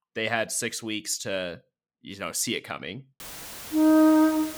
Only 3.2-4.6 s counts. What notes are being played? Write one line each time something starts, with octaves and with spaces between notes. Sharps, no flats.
D#4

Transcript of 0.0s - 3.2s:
they had six weeks to, you know, see it coming.